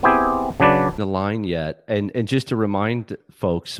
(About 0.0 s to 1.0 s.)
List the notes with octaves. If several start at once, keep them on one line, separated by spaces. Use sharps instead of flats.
B3 C4 E4 G4 G#4
C#3 F#3 D4 B4 D5